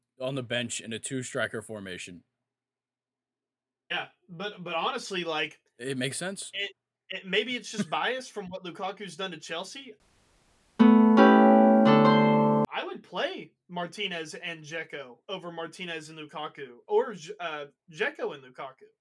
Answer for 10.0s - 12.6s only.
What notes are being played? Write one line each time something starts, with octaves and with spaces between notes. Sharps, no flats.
A3 B3
C#4 E4 G4 B4
D3 D4 A4
C5 C6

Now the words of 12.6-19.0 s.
I would play Martinez and Dzeko over Martinez and Lukaku, or uh, Dzeko and Lukaku.